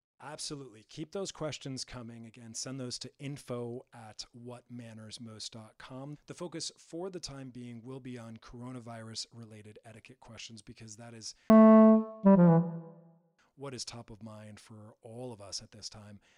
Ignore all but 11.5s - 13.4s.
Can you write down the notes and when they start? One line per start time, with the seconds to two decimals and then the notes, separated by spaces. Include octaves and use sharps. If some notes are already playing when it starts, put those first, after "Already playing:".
Already playing: A3
12.25 G3
12.37 F3
12.49 E3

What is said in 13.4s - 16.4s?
what is top of mind for all of us at this time.